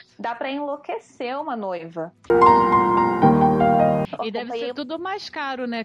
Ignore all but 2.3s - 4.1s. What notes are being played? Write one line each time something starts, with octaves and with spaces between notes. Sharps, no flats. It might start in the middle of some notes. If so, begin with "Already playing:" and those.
Already playing: C2 A#2 F3 A#4
C6
A#5
C6
A#5
D#2 D#3 G3 A#3 G5
G5
F5
F5
D#5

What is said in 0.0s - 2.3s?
Dá para enlouquecer uma noiva.